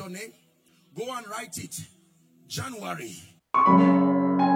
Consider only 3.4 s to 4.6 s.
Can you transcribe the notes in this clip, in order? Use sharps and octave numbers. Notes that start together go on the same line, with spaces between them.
C#6
F#1 F#2 C#3 B5
G#5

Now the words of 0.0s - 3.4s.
your name? Go and write it. January